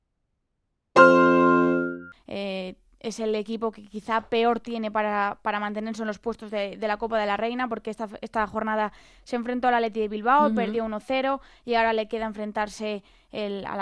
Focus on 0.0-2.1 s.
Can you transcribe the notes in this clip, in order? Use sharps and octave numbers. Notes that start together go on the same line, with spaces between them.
F2 C5 C6 F6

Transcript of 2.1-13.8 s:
eh, es el equipo que quizá peor tiene para, para mantenerse en los puestos de, de, la Copa de la Reina, porque esta, esta jornada se enfrentó al Atleti de Bilbao, perdió 1-0 y ahora le queda enfrentarse el, al